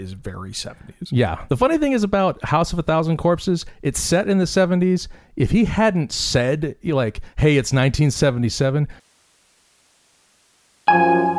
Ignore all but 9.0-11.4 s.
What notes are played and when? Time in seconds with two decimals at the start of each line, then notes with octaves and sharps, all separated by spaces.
10.88 F#2 F3 G#5